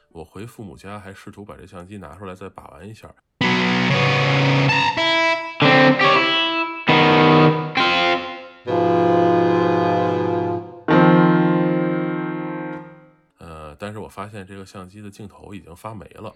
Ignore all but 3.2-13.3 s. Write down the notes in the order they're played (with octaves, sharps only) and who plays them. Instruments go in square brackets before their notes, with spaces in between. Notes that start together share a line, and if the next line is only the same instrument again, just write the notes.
[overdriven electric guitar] F#3 B3
C#3 B3
A5 A#5
E4
D3 C4
G4 C#5
E4
D#3 B3
C4 F4
[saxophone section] G#2 B2 F3
[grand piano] D#3 F3 C4